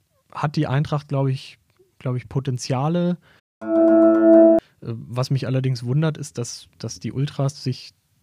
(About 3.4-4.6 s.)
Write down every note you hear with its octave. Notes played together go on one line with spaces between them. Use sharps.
A2
A#2
A2
A2
A2
A#2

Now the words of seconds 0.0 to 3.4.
hat die Eintracht, glaube ich, glaube ich, Potenziale.